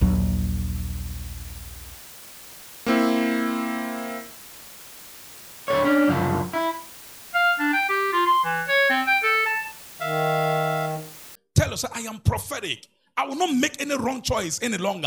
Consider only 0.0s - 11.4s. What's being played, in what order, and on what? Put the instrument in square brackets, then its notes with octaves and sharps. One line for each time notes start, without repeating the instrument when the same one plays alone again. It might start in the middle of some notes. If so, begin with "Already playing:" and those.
[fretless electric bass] A#1 D#2 F#3
[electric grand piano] A#3 C4 E4
[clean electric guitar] D2 A4 C#5
C#4 D4
C2 F#2 C#3 F3
E4
[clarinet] F5
D4
G5
G4
F4
C6
E3
C#5
C4
G5
A4
A5
[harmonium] D#3 [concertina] E5 F5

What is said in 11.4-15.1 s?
Tell us, I am prophetic. I will not make any wrong choice any longer.